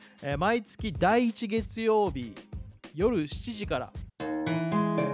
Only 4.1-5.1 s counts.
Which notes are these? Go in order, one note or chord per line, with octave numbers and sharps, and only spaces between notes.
D#2
E3
G#3
C#3 D5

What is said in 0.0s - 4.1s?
えー毎月第1月曜日、夜7時から